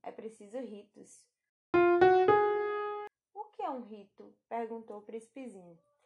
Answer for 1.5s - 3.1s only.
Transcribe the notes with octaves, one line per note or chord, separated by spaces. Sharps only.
F4
F#4
G#4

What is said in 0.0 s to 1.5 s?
É preciso ritos.